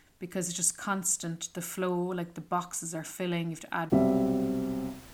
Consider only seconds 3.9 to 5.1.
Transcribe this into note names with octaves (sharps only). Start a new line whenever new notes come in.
B1 C3 G3 C4 E5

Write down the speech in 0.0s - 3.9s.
because it's just constant the flow like the boxes are filling you have to add